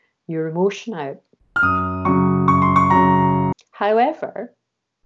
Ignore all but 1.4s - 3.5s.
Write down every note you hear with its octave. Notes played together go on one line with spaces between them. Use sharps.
F6
F#2 D#6
C#3 F#3 C#6
F#2 C#6
C6
C#6
C#3 F#3 A#5